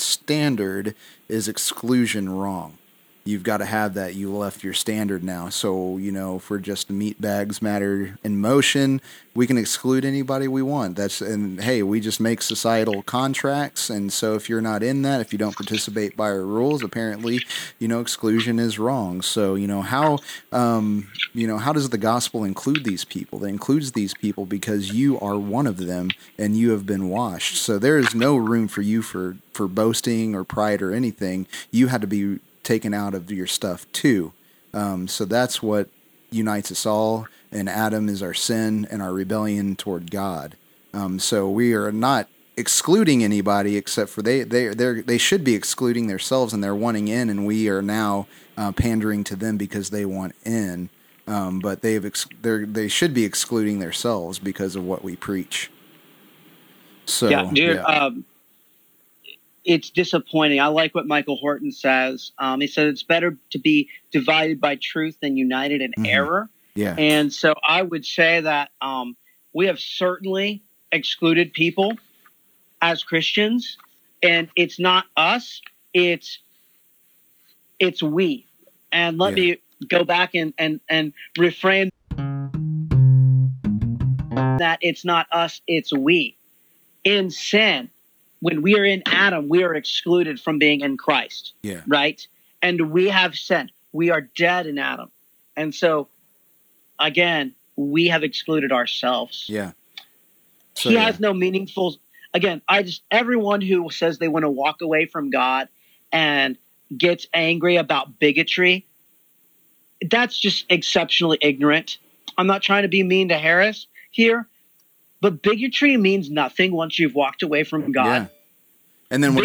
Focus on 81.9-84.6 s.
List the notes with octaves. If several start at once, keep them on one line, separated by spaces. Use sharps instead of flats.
D#3
C#3
D#3
C3
G#2
A#2
C3
D#3
A#2
C3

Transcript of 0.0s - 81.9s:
standard is exclusion wrong? You've got to have that. You left your standard now. So, you know, for just meat bags matter in motion, we can exclude anybody we want. That's, and hey, we just make societal contracts. And so if you're not in that, if you don't participate by our rules, apparently, you know, exclusion is wrong. So, you know, how, um, you know, how does the gospel include these people? It includes these people because you are one of them and you have been washed. So there is no room for you for, for boasting or pride or anything. You had to be taken out of your stuff too. Um, so that's what unites us all. And Adam is our sin and our rebellion toward God. Um, so we are not excluding anybody except for they they they they should be excluding themselves and they're wanting in, and we are now uh, pandering to them because they want in. Um, but they've ex- they they should be excluding themselves because of what we preach. So yeah, dude. Um, it's disappointing. I like what Michael Horton says. Um, he said it's better to be divided by truth than united in Mhm. error. yeah, And so I would say that um, we have certainly excluded people as Christians, and it's not us; it's it's we. And let Yeah. me go back and and and reframe